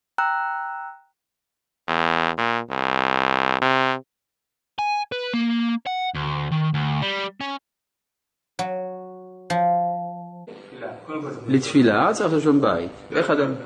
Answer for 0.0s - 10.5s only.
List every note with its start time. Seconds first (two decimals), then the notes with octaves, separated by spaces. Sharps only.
0.18 G5 A#5 E6 F#6
1.88 E2
2.38 A#2
2.70 C2
3.62 C3
4.79 G#5
5.12 B4
5.34 A#3
5.86 F#5
6.14 D2
6.51 D#3
6.74 D2
7.02 G3
7.41 C#4
8.59 F#3
9.50 F3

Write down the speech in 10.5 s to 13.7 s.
תפילה. לתפילה צריך לעשות שלום בית. איך אדם?